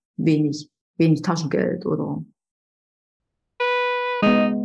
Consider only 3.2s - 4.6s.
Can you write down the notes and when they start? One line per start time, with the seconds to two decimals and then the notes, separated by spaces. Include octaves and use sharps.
3.60 B4
4.22 G#3 B3 D#4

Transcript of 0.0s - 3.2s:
wenig, wenig Taschengeld oder